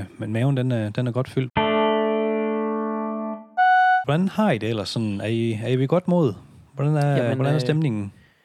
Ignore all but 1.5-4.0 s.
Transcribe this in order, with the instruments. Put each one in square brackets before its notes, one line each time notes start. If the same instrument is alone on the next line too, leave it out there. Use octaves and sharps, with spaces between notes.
[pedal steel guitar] A3 D4
[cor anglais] F#5